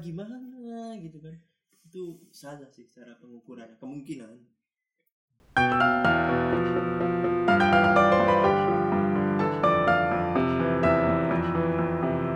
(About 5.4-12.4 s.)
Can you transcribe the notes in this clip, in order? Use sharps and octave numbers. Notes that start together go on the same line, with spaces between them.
B2 G5 G6
E6
B2 F5 F6
E2 F5 F6
B2
F3
F3
F3
F3
G2 F5 F6
G5 G6
E3 F5 F6
F5 F6
E3 D5 D6
C5 C6
G2
B4 B5
D3 G4 G5
F3
G2
D3
E3 A4 A5
F2 D5 D6
F2 F5 F6
F2
C3
E3
E2 E5 E6
E2
F2
E3
F2
C3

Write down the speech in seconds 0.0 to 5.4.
gimana gitu kan. Itu salah sih cara pengukurannya, kemungkinan.